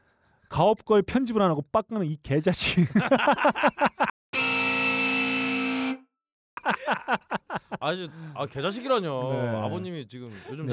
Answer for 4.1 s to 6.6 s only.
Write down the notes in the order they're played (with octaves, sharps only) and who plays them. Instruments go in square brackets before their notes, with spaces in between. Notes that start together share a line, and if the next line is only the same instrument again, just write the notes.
[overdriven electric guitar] C4 A#4 [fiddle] E6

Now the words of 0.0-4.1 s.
가업걸 편집을 안 하고 빡가는 이 개자식.